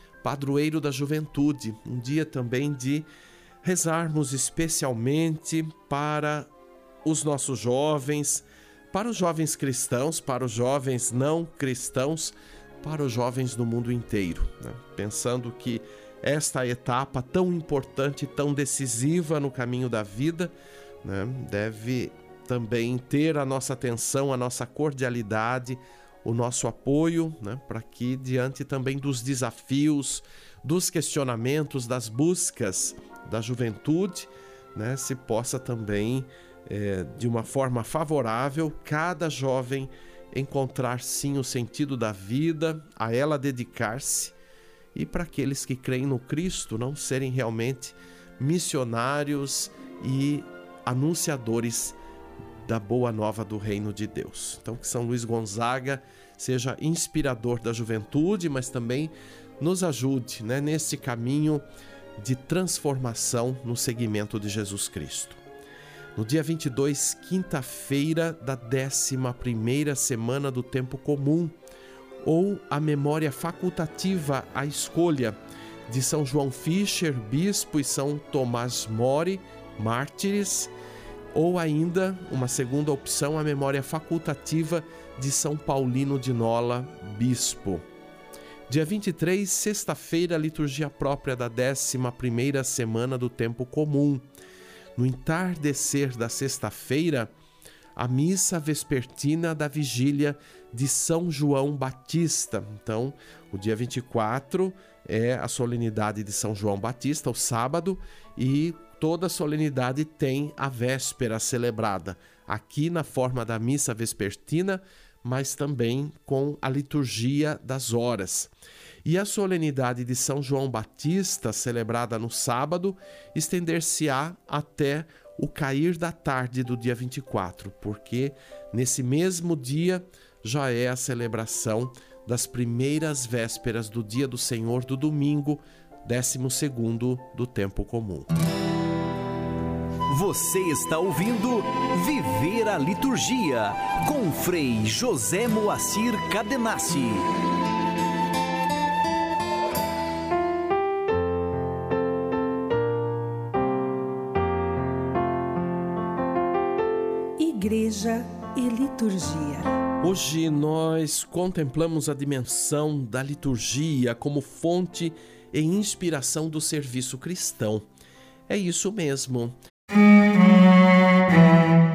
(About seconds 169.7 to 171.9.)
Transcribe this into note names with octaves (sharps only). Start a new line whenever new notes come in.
G#3
F#3
E3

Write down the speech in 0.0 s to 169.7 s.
padroeiro da juventude. Um dia também de rezarmos especialmente para os nossos jovens, para os jovens cristãos, para os jovens não cristãos, para os jovens do mundo inteiro, né? pensando que esta etapa tão importante, tão decisiva no caminho da vida, né? deve também ter a nossa atenção, a nossa cordialidade, o nosso apoio, né? para que, diante também dos desafios, dos questionamentos, das buscas da juventude, né? se possa também, é, de uma forma favorável, cada jovem encontrar sim o sentido da vida, a ela dedicar-se e para aqueles que creem no Cristo não serem realmente missionários e anunciadores da boa nova do reino de Deus. Então que São Luís Gonzaga seja inspirador da juventude, mas também nos ajude né, nesse caminho de transformação no seguimento de Jesus Cristo. No dia 22, quinta-feira da 11 semana do tempo comum, ou a memória facultativa à escolha de São João Fischer, bispo, e São Tomás Mori, mártires, ou ainda uma segunda opção, a memória facultativa de São Paulino de Nola, bispo. Dia 23, sexta-feira, liturgia própria da 11ª semana do tempo comum. No entardecer da sexta-feira, a missa vespertina da vigília de São João Batista. Então, o dia 24 é a solenidade de São João Batista, o sábado, e toda solenidade tem a véspera celebrada, aqui na forma da missa vespertina, mas também com a liturgia das horas. E a solenidade de São João Batista, celebrada no sábado, estender-se-á até o cair da tarde do dia 24, porque nesse mesmo dia já é a celebração das primeiras vésperas do dia do Senhor do domingo, 12 segundo do tempo comum. Você está ouvindo Viver a Liturgia com Frei José Moacir Cadenassi. Igreja e Liturgia. Hoje nós contemplamos a dimensão da liturgia como fonte e inspiração do serviço cristão. É isso mesmo,